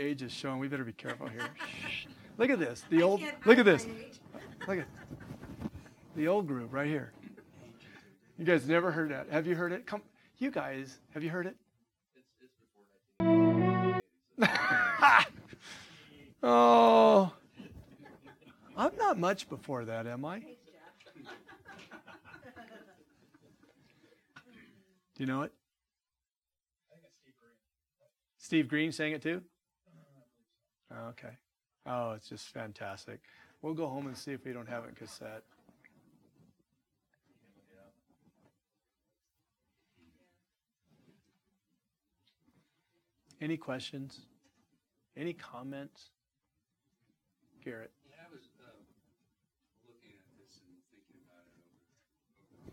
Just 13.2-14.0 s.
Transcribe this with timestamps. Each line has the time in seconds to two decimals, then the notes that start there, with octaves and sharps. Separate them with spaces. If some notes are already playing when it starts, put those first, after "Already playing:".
Already playing: A#2 F#3 E4
13.61 F#4